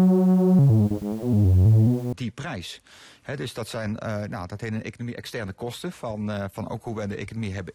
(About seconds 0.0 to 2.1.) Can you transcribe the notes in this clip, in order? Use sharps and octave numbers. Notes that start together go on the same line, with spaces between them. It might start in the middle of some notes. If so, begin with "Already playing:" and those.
Already playing: F#3
C#3
A2
G#2
G#2
G#2
A2
B2
G#2
F#2
A2
B2